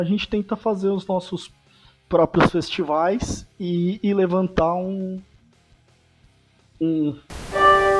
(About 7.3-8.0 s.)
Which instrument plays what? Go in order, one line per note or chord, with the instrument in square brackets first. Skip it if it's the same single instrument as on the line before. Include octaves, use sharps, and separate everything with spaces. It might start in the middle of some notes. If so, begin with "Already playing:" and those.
[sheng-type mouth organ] G4 [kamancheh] D5